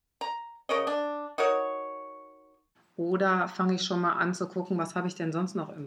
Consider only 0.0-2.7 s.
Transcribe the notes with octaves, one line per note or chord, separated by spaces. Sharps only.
A#5
C#3 A#4 C#5 D#5
D4
D#4 F#4 A#4 C#5